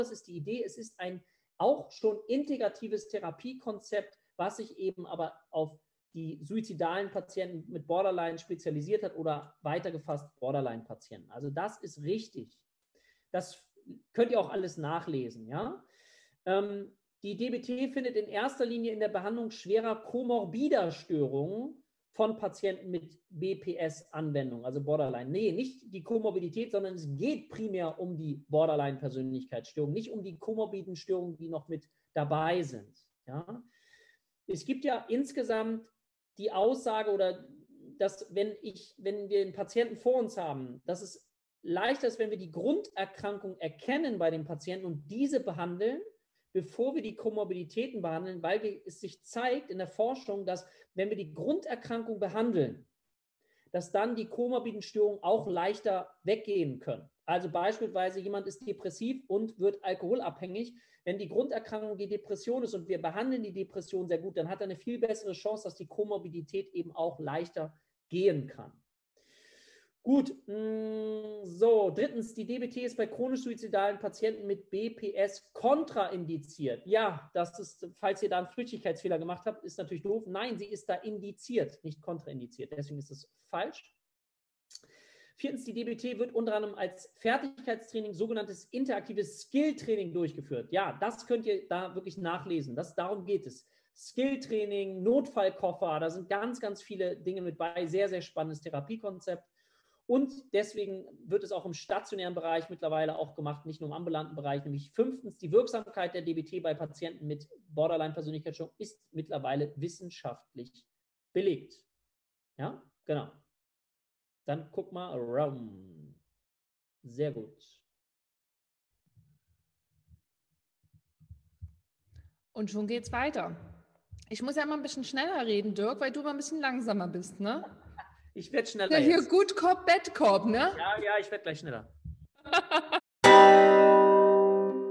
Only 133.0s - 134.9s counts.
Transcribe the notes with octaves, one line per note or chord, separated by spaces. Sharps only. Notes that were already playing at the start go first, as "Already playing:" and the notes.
G3 C4 D#4 B4